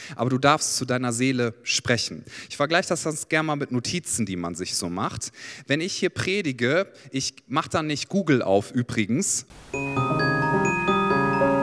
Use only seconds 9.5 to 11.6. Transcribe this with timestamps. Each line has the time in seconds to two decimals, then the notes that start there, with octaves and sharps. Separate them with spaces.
9.74 C#3 D#7
9.96 C3 D#6
10.10 D#3
10.19 C#3 G#6
10.42 A#5
10.53 G3
10.65 F3 D#7
10.88 G3 D#6
11.10 C#3 G#6
11.33 A#5
11.41 C#4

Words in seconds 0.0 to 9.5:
Aber du darfst zu deiner Seele sprechen. Ich vergleiche das ganz gerne mal mit Notizen, die man sich so macht. Wenn ich hier predige, ich mache dann nicht Google auf übrigens.